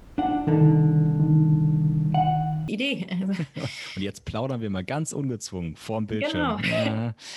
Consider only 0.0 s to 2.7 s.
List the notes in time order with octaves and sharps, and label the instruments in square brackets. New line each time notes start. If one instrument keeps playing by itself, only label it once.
[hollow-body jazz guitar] D4 F#5
[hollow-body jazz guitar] C2 D3 A4 [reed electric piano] D#3
[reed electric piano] D#3
[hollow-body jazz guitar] F#5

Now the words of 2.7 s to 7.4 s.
Idee. und jetzt plaudern wir mal ganz ungezwungen vorm Bildschirm. Genau.